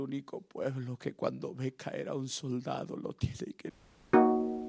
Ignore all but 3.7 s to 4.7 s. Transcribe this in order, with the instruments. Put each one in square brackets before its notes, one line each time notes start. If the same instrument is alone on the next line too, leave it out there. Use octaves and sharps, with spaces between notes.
[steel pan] A#3 D#4 F#4